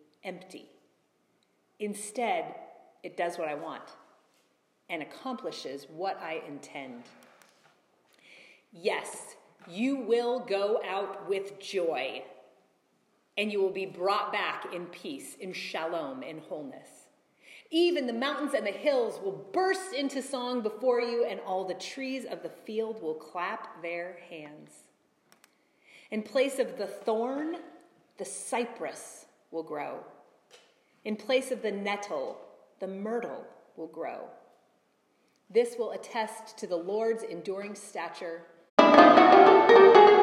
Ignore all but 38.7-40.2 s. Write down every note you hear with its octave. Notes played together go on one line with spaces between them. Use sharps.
D4 E4
E4
D#4 F4
E4 F#4
F4 G4
G4 A4
A#4
G4 A4
F#4 G#4
G#4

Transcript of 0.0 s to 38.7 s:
empty Instead, it does what I want and accomplishes what I intend. Yes, you will go out with joy, and you will be brought back in peace, in shalom, in wholeness. Even the mountains and the hills will burst into song before you, and all the trees of the field will clap their hands. In place of the thorn, the cypress will grow. In place of the nettle, the myrtle will grow. This will attest to the Lord's enduring stature,